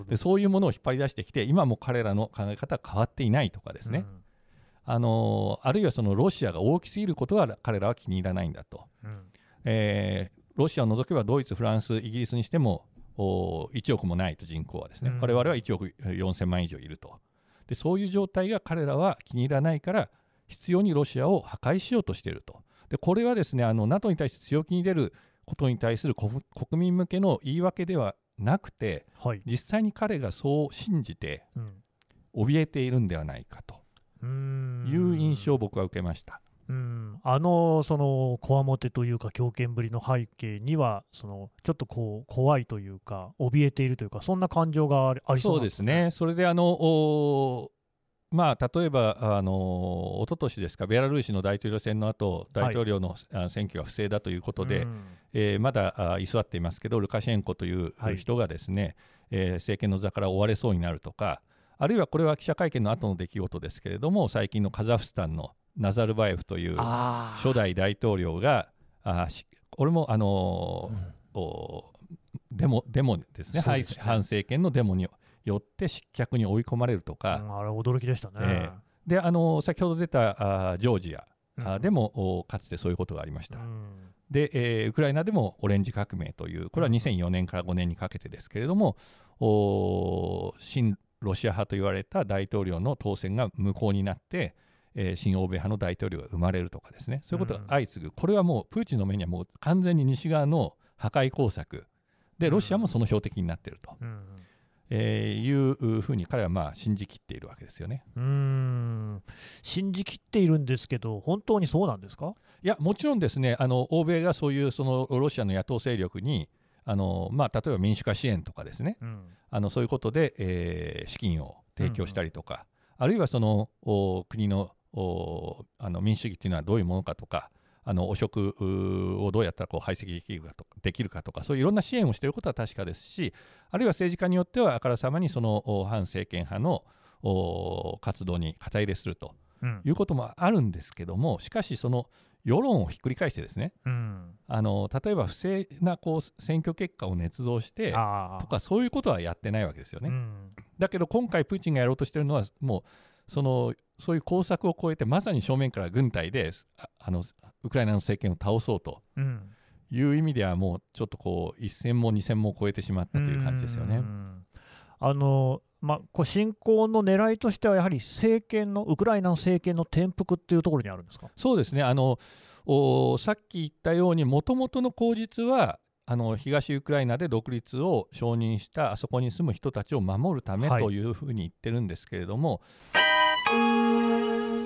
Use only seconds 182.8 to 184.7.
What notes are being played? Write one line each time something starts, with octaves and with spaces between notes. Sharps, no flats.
D#4 D#5 G5 B5
A#3 G#4 G#5 C#6 D#6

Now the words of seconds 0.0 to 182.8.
でそういうものを引っ張り出してきて、今も彼らの考え方は変わっていないとかですね、うん。あのあるいはそのロシアが大きすぎることが彼らは気に入らないんだと、うん えーロシアを除けばドイツ、フランス、イギリスにしてもお1億もないと人口はですね、うん。我々は1億4000万以上いると。で、そういう状態が彼らは気に入らないから、必要にロシアを破壊しようとしていると、でこれはですねあの NATO に対して強気に出る ことに対する国国民向けの言い訳ではなくて、はい。実際に彼がそう信じて、うん。怯えているんではないかと。うん。いう印象を僕は受けました。うん、あのそのこわもてというか強権ぶりの背景にはそのちょっとこう怖いというか怯えているというかそんな感情がありそうそうですね、それであの、おまあ、例えば、あの一昨年ですか、ベラルーシの大統領選の後大統領の、あ選挙が不正だということで、うん。えーまだあ居座っていますけど、ルカシェンコというはい人がですね、えー政権の座から追われそうになるとか、あるいはこれは記者会見の後の出来事ですけれども、最近のカザフスタンのナザルバエフというあ初代大統領が、あしこれも、あのーおデモデモですね。そうですね。反反政権のデモによって失脚に追い込まれるとーか、うんあれ驚きでしたね、ええ。であの先ほど出たあジョージア。あでも、おかつてそういうことがありました。うん。で、えーウクライナでもオレンジ革命という、これは2004年から5年にかけてですけれども、お親ロシア派と言われた大統領の当選が無効になって、えー親欧米派の大統領が生まれるとかですね、そういうことが相次ぐ、これはもうプーチンの目にはもう完全に西側の破壊工作、で、ロシアもその標的になっていると、うんえーいうふうに彼はまあ信じきっているわけですよね。うーん。信じきっているんですけど、本当にそうなんですか？いや、もちろんですね、あの欧米がそういうそのロシアの野党勢力に、あのまあ、例えば民主化支援とかですね、うん。あのそういうことで、えー資金を提供したりとか、あるいはそのお国のおあの民主主義というのはどういうものかとか、あの汚職をどうやったらこう排斥できるかとかできるかとか、そういういろんな支援をしていることは確かですし、あるいは政治家によっては、あからさまにそのお反政権派のお活動に肩入れするとうん。いうこともあるんですけども、しかし、その世論をひっくり返してですね、うん。あの例えば不正なこう選挙結果を捏造してとか、そういうことはやってないわけですよね。うん。だけど今回、プーチンがやろうとしているのは、もうそのそういう工作を超えて、まさに正面から軍隊でああのウクライナの政権を倒そうとうんいう意味では、もうちょっとこう一線も二線も超えてしまったという感じですよね。うんあのまあ、こう侵攻の狙いとしては、やはり政権の、ウクライナの政権の転覆っていうところにあるんですか？そうですねあのおさっき言ったように、もともとの口実は、あの東ウクライナで独立を承認したあそこに住む人たちを守るためはいというふうに言ってるんですけれども、